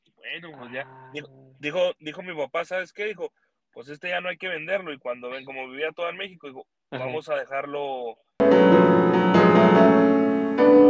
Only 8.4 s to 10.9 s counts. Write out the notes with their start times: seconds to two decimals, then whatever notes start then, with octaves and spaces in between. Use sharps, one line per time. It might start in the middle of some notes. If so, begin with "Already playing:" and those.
Already playing: G#3 A3 B3 C#4
8.51 F#3
8.72 F3
9.13 F#3
9.34 F3 G#3
9.55 F#3 A3
9.75 A3 C#4
10.58 B3 D4